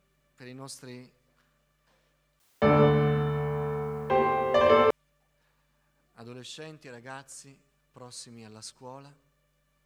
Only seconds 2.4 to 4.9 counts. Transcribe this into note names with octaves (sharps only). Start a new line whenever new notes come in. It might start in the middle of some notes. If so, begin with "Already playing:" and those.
D2 D3 A4 D5
G4 C5
D5
C5
A4 D5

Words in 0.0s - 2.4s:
per i nostri